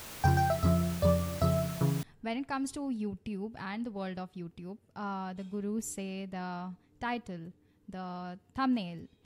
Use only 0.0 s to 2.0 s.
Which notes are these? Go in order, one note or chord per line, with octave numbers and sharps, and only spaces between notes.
F2 C#3 F3 G5
G5
E5
F2 C#3 F3 E5
F2 C#3 F3 D5
F2 C#3 F3 E5
C#3 E3